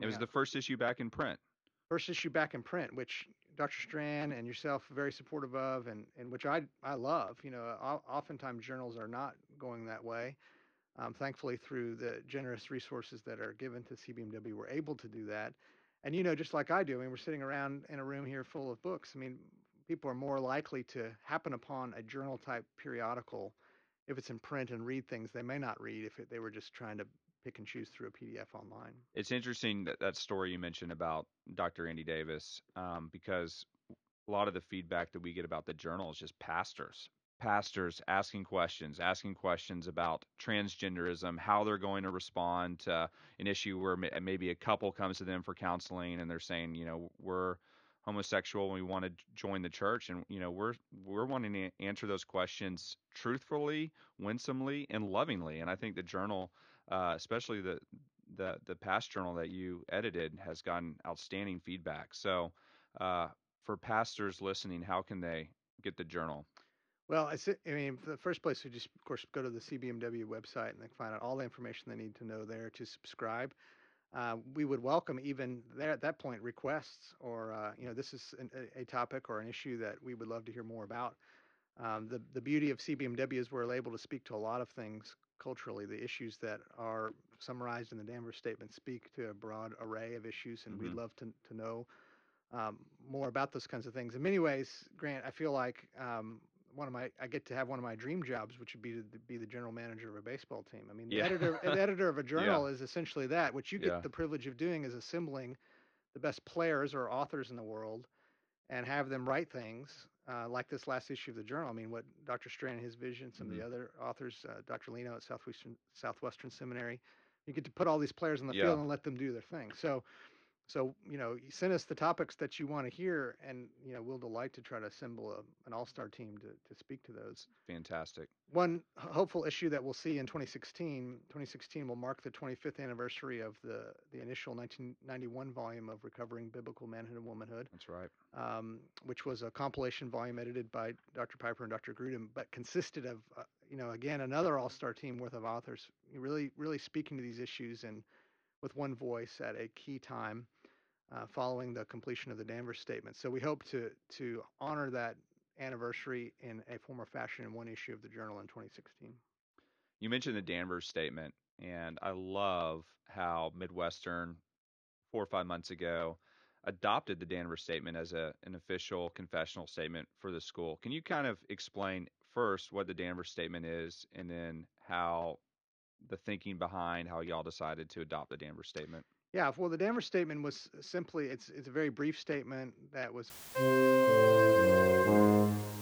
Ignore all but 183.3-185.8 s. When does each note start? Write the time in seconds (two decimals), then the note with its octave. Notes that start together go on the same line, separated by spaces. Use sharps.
183.56 C3 C5
184.05 A2
184.55 F#2
185.03 G#2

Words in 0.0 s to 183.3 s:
Out. It was out. the first issue back in print. First issue back in print, which Dr. Strachan and yourself are very supportive of, and and which I I love. You know, oftentimes journals are not going that way. Um, thankfully, through the generous resources that are given to CBMW, we're able to do that. And you know, just like I do, I mean, we're sitting around in a room here full of books. I mean, people are more likely to happen upon a journal type periodical if it's in print and read things they may not read if it, they were just trying to pick and choose through a PDF online. It's interesting that that story you mentioned about Dr. Andy Davis, um, because a lot of the feedback that we get about the journal is just pastors, pastors asking questions, asking questions about transgenderism, how they're going to respond to an issue where maybe a couple comes to them for counseling and they're saying, you know, we're homosexual and we want to join the church and you know we're we're wanting to answer those questions truthfully winsomely and lovingly and i think the journal uh, especially the the the past journal that you edited has gotten outstanding feedback. So, uh, for pastors listening, how can they get the journal? Well, I, I mean, the first place we just, of course, go to the CBMW website and they find out all the information they need to know there to subscribe. Uh, we would welcome even there at that point requests or uh, you know this is an, a, topic or an issue that we would love to hear more about. Um, the the beauty of CBMW is we're able to speak to a lot of things culturally. The issues that are summarized in the Danvers statement speak to a broad array of issues, and we'd Mhm. love to to know um, more about those kinds of things. In many ways, Grant, I feel like um, one of my I get to have one of my dream jobs, which would be to be the general manager of a baseball team. I mean, the Yeah. editor an editor of a journal is essentially that. What you get Yeah. the privilege of doing is assembling the best players or authors in the world and have them write things uh, like this last issue of the journal. I mean, what Dr. Strachan, and his vision, some of the other authors, uh, Dr. Leno at Southwestern Southwestern Seminary, you get to put all these players on the Yeah. field and let them do their thing. So, so you know, you send us the topics that you want to hear, and you know, we'll delight to try to assemble a, an all-star team to to speak to those. Fantastic. One hopeful issue that we'll see in 2016, 2016 will mark the 25th anniversary of the the initial 1991 volume of Recovering Biblical Manhood and Womanhood That's right. um, which was a compilation volume edited by Dr. Piper and Dr. Grudem, but consisted of, uh, you know, again another all-star team worth of authors, really, really speaking to these issues and with one voice at a key time uh, following the completion of the Danvers Statement. So we hope to to honor that anniversary in a form or fashion in one issue of the journal in 2016. You mentioned the Danvers statement, and I love how Midwestern four or five months ago adopted the Danvers statement as a an official confessional statement for the school. Can you kind of explain first what the Danvers statement is, and then how the thinking behind how y'all decided to adopt the Danvers statement? Yeah, well, the Danvers statement was simply it's it's a very brief statement that was